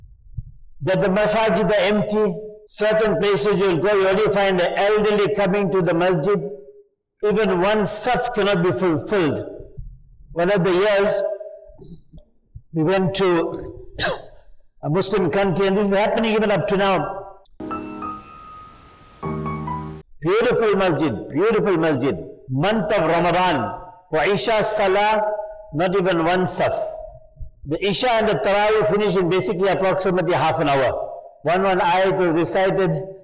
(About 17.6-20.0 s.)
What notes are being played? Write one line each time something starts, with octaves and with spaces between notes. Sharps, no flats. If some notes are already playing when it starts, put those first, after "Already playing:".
Already playing: C#2 B2 G#3 D#4
E6
D#6
D#2 D#3 A3 D#4 C#6
C#6
B5